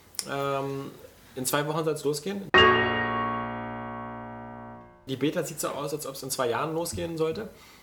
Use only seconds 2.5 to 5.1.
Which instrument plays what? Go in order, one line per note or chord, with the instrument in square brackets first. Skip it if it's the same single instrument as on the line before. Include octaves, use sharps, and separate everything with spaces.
[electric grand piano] A#1 C#6 [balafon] F#4 A4 [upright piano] A#6 F7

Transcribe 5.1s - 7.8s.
Die Beta sieht so aus, als ob es in zwei Jahren losgehen sollte.